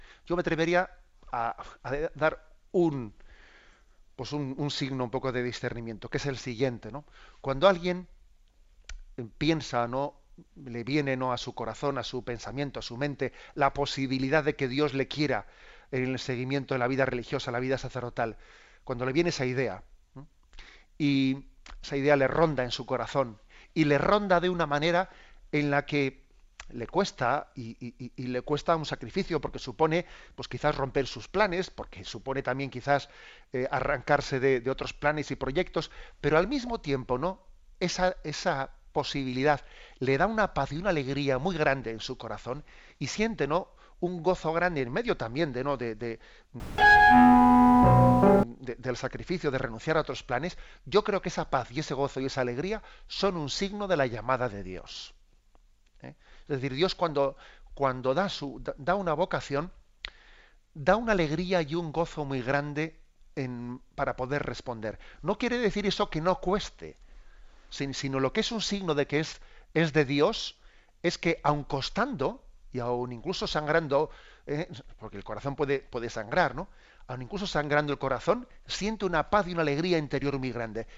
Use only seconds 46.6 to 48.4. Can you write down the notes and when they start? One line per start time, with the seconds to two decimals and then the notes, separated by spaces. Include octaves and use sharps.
46.78 G#4 F#5 G#5
47.09 B3
47.83 B1 C5
48.23 G3 G#4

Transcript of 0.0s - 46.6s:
Yo me atrevería a, dar un, pues un, un, signo un poco de discernimiento, que es el siguiente. ¿no? Cuando alguien piensa ¿no? Le viene ¿no? a su corazón, a su pensamiento, a su mente, la posibilidad de que Dios le quiera en el seguimiento de la vida religiosa, la vida sacerdotal, cuando le viene esa idea, y esa idea le ronda en su corazón, y le ronda de una manera en la que le cuesta y, le cuesta un sacrificio porque supone pues quizás romper sus planes porque supone también quizás eh, arrancarse de, de, otros planes y proyectos pero al mismo tiempo no esa, esa posibilidad le da una paz y una alegría muy grande en su corazón y siente no un gozo grande en medio también de no de,